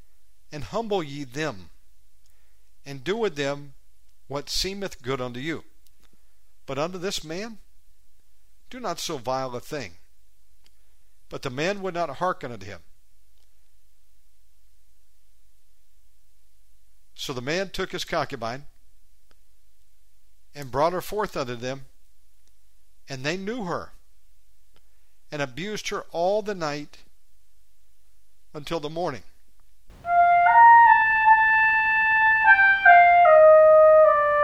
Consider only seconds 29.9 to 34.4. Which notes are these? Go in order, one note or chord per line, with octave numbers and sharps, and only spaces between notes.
F5
A#5
A5
A5
G5
F5
D#5
D5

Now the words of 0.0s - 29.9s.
and humble ye them, and do with them what seemeth good unto you. But unto this man, do not so vile a thing. But the man would not hearken unto him. So the man took his concubine and brought her forth unto them, and they knew her, and abused her all the night until the morning.